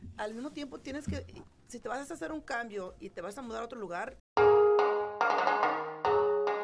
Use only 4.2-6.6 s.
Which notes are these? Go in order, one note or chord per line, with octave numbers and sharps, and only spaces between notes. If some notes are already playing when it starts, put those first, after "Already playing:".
A#3 G#4
G#3
A#3
G#3
F#3
G#3
D#3
F#3 G#4
G#3